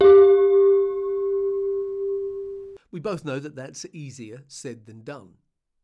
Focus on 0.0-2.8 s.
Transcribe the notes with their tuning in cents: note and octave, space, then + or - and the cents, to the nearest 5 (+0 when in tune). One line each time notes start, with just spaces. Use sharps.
G4 +10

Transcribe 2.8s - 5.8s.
we both know that that's easier said than done.